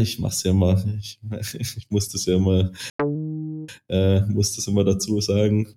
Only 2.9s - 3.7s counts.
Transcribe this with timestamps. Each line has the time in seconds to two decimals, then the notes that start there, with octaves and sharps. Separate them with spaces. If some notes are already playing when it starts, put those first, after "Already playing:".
2.99 D3
3.15 D#3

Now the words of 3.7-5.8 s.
äh, muss das immer dazu sagen.